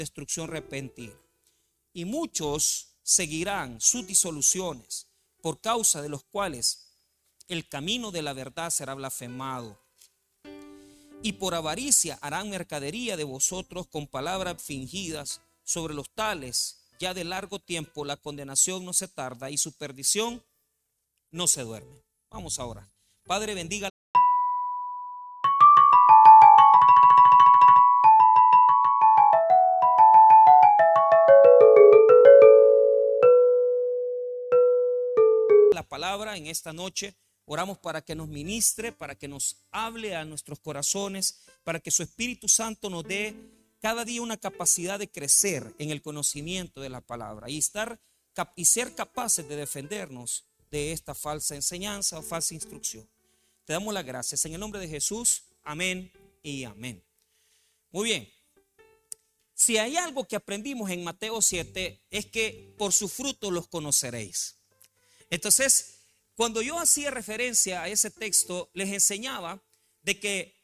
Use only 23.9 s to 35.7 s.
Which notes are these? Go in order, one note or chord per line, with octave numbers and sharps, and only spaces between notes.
B5
C#6
D6
C#6
B5
A5
A5
G#5
C#6
B5
C#6
B5
C#6
B5
C#6
B5
C#6
B5
C#6
B5
C#6
B5
C#6
B5
A5
B5
B5
B5
C#6
C#6
A5
G#5
E5
F#5
B5
A5
A5
A5
F#5
G#5
E5
C#6
E5
C#5
B4
A4
G#4
A4
B4
C#5
A4
B4
B4
A4
G#4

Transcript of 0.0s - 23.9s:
destrucción repentina. Y muchos seguirán sus disoluciones, por causa de los cuales el camino de la verdad será blasfemado. Y por avaricia harán mercadería de vosotros con palabras fingidas sobre los tales. Ya de largo tiempo la condenación no se tarda y su perdición no se duerme. Vamos ahora. Padre, bendiga